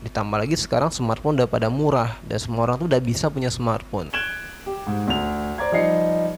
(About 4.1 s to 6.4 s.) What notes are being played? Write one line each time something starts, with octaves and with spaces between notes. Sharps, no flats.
F#6 G#6 D7 E7 F#7 G7
G4
G#2
D2 F7
C5 D5 A#5 G#6
F3 G3 D#4 C7 C#7